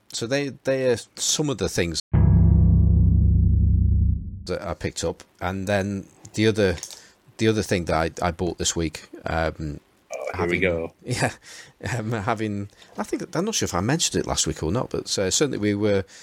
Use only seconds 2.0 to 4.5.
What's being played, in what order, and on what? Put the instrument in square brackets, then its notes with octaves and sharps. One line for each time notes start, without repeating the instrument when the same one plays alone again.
[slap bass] F1 C#2 G2 E3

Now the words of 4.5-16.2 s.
that I picked up, and then the other the other thing that I, I bought this week um, here having, we go. Yeah, um, having. I think I'm not sure if I mentioned it last week or not, but uh, certainly we were